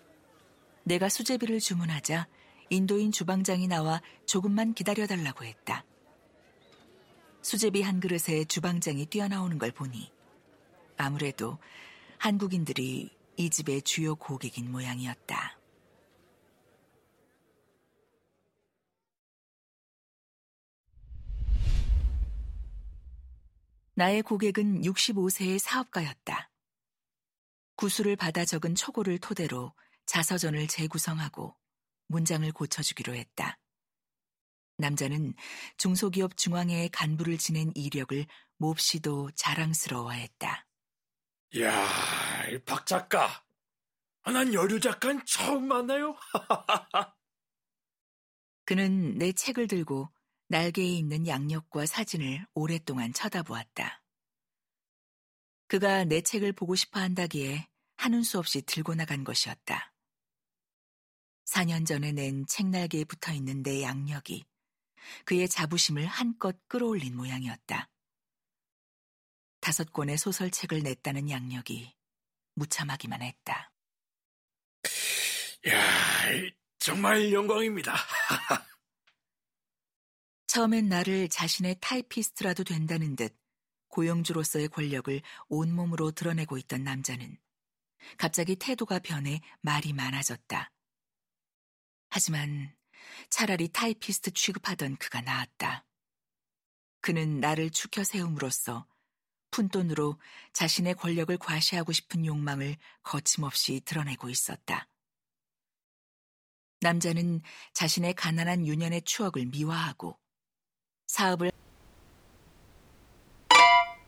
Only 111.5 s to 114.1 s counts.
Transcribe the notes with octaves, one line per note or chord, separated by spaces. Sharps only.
F5 B5 D6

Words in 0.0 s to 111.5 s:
내가 수제비를 주문하자 인도인 주방장이 나와 조금만 기다려달라고 했다. 수제비 한 그릇에 주방장이 뛰어나오는 걸 보니 아무래도 한국인들이 이 집의 주요 고객인 모양이었다. 나의 고객은 65세의 사업가였다. 구술을 받아 적은 초고를 토대로 자서전을 재구성하고 문장을 고쳐주기로 했다. 남자는 중소기업 중앙회의 간부를 지낸 이력을 몹시도 자랑스러워했다. 야, 박 작가. 난 여류 작가는 처음 만나요. 그는 내 책을 들고 날개에 있는 양력과 사진을 오랫동안 쳐다보았다. 그가 내 책을 보고 싶어 한다기에 하는 수 없이 들고 나간 것이었다. 4년 전에 낸 책날개에 붙어 있는 내 양력이 그의 자부심을 한껏 끌어올린 모양이었다. 다섯 권의 소설책을 냈다는 양력이 무참하기만 했다. 야, 정말 영광입니다. 처음엔 나를 자신의 타이피스트라도 된다는 듯 고용주로서의 권력을 온몸으로 드러내고 있던 남자는 갑자기 태도가 변해 말이 많아졌다. 하지만 차라리 타이피스트 취급하던 그가 나았다. 그는 나를 추켜 세움으로써 푼돈으로 자신의 권력을 과시하고 싶은 욕망을 거침없이 드러내고 있었다. 남자는 자신의 가난한 유년의 추억을 미화하고 사업을